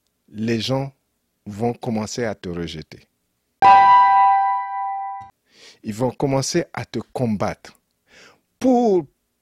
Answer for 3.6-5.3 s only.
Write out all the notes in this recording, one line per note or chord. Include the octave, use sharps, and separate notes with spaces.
G5 B5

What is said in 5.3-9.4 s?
Ils vont commencer à te combattre pour